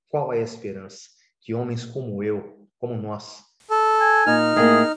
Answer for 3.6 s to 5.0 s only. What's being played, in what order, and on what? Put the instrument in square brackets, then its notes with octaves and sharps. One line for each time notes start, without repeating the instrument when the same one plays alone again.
[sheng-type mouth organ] A4
[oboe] G#5
[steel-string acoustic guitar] A#2 [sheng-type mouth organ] D#4 F6
[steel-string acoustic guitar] A2 A#3 [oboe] G#4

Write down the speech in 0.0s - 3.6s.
Qual é a esperança? que homens como eu, como nós,